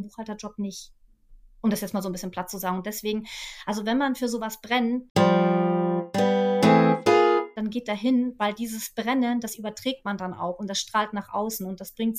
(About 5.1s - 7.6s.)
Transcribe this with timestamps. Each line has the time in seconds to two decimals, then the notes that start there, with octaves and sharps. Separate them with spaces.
5.16 F3 G3
6.14 G3 B3
6.62 E3 A3 C4 G#4
7.06 A#3 F4 G#4 B4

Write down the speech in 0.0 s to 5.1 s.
Buchhalterjob nicht um das jetzt mal so ein bisschen platt zu sagen. Und deswegen, also wenn man für sowas brennt,